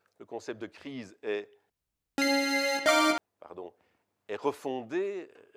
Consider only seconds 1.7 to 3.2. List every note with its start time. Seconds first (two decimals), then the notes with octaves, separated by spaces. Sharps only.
2.18 C#4 C7
2.86 D#4 F5 D6